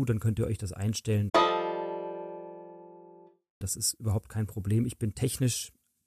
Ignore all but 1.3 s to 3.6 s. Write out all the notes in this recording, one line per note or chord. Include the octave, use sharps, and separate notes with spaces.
F3 G3 A4 D#5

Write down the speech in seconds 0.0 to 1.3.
Dann könnt ihr euch das einstellen.